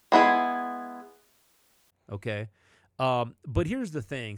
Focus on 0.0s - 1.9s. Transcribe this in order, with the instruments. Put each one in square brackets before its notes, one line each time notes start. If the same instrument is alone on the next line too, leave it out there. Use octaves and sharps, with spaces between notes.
[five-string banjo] G#3 B3 E4 G#4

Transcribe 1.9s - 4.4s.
Okay. Um, but here's the thing.